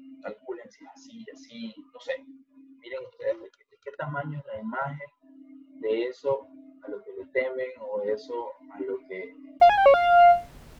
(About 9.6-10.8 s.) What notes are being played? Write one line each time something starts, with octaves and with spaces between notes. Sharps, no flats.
F5
G#5
G5
C#5
F5